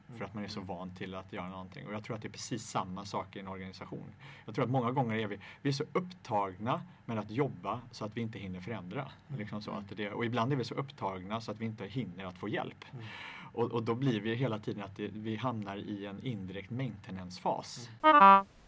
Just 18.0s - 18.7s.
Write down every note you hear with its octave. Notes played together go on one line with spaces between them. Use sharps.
D#4
D4
G3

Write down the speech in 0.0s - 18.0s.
För att man är så van till att göra någonting. Och jag tror att det är precis samma sak i en organisation. Jag tror att många gånger är vi, vi är så upptagna med att jobba så att vi inte hinner förändra. Liksom så att det, och ibland är vi så upptagna så att vi inte hinner att få hjälp. Och, och då blir vi hela tiden att det, vi hamnar i en indirekt maintenance-fas